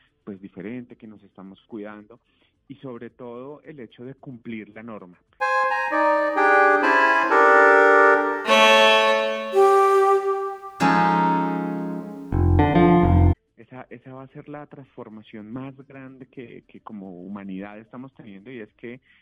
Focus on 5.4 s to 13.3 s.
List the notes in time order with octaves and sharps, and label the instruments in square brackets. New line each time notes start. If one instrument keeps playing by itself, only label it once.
[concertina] C5 G#5
G#5 A#5
D#4 D5
D4 G4 G#4 G5
C#4 E4 C5 G#5 A5 B5
D4 G4 A4 A#4
[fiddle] A3 C#5
[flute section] G4
[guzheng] F3 G#3 C#4 D#4 G#4 A4
[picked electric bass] F1
D3
F3
F1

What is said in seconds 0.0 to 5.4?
pues diferente, que nos estamos cuidando y sobre todo el hecho de cumplir la norma.